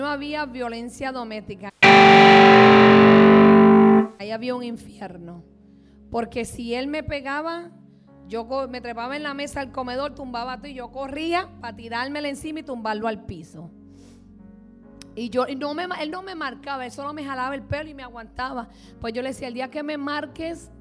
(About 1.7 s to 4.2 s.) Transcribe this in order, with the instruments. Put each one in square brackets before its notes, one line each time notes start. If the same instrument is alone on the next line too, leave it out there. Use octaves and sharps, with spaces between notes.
[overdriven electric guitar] A3 G4